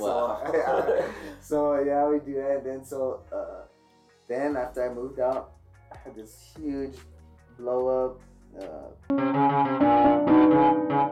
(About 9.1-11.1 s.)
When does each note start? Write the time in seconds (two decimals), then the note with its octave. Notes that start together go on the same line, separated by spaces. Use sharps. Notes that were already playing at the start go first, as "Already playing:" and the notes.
Already playing: C#4
9.18 C3
9.34 C#3
9.49 C#3
9.65 C3
9.80 A#2 D4
10.04 D4
10.27 B2 D#4
10.51 C#3
10.90 C#3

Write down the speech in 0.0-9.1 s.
Wow. so, yeah, so yeah, we do that. Then so uh, then after I moved out, I had this huge blow up. Uh,